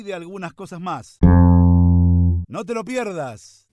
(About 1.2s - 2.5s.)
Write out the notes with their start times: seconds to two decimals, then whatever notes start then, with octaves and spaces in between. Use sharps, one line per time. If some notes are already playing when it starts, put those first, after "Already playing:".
1.23 F2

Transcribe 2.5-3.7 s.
No te lo pierdas.